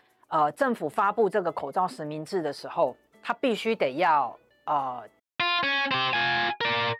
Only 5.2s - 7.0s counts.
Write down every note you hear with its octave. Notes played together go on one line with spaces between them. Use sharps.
F4
C#4
C4 G4
F4 G#5
A#4 D5